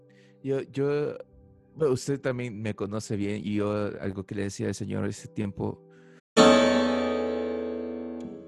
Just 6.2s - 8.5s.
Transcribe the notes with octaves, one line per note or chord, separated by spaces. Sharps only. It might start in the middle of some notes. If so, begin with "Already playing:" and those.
E2 C#4 D#4 A4